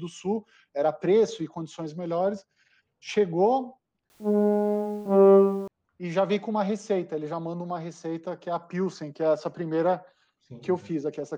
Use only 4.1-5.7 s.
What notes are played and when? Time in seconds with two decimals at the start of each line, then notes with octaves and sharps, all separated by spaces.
4.23 G#3
5.07 G3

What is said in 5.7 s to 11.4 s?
e já veio com uma receita. Ele já manda uma receita que é a Pilsen, que é essa primeira Sim. que eu fiz aqui. Essa